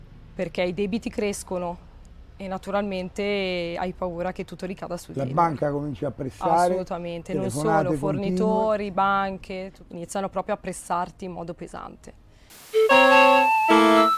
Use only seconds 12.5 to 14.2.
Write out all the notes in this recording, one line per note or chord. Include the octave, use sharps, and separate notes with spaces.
A4
C4 C#5 A#5
A5
A3 A#3 E4
E6